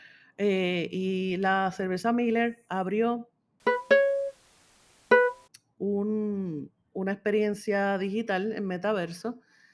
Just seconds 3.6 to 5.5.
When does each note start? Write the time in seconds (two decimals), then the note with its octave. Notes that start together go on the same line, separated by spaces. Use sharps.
3.67 B4
3.91 C#5
5.11 B4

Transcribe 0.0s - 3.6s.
Eh, y la cerveza Miller abrió